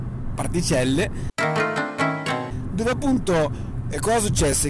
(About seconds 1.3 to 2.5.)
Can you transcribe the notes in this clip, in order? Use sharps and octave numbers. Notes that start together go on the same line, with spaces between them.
D#3 A#3 E4
A3 D#4 F4
C4 D4
D#3 C#4 E4
B2 C4 C#5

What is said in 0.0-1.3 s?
particelle